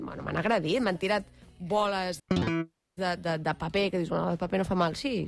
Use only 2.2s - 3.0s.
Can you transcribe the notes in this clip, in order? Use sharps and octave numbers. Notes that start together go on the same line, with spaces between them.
F#3
F2
A2
E3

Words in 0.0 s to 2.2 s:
bueno, agredit, m'han tirat boles